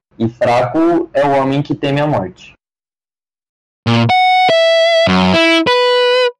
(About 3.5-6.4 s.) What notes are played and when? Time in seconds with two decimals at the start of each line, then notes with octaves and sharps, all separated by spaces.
3.87 A#2
4.10 F#5
4.50 E5
5.07 F#2
5.34 E4
5.67 B4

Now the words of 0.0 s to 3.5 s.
e fraco é o homem que teme a morte.